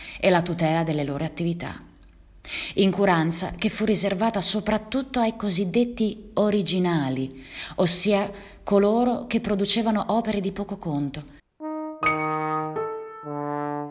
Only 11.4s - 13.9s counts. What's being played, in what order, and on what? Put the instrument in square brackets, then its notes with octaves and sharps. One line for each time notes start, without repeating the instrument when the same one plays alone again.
[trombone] D#4
[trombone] D#3 [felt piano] D#6 C#7
[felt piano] A4
[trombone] D3